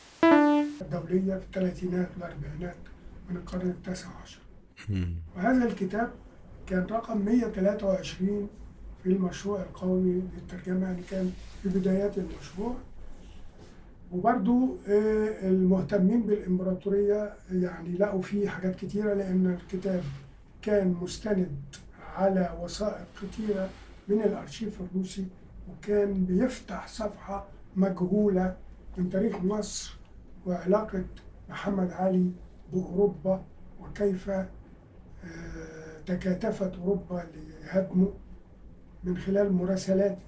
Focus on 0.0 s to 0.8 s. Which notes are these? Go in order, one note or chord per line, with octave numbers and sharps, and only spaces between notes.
E4
D4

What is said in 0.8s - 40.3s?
الدولية في الثلاثينات والأربعينات من القرن التاسع عشر. وهذا الكتاب كان رقم 123 في المشروع القومي للترجمة يعني كان في بدايات المشروع وبرضو آه، المهتمين بالإمبراطورية يعني لقوا فيه حاجات كتيرة لأن الكتاب كان مستند على وثائق كتيرة من الأرشيف الروسي وكان بيفتح صفحة مجهولة من تاريخ مصر وعلاقة محمد علي بأوروبا وكيف آه، تكاتفت أوروبا لهدمه من خلال مراسلات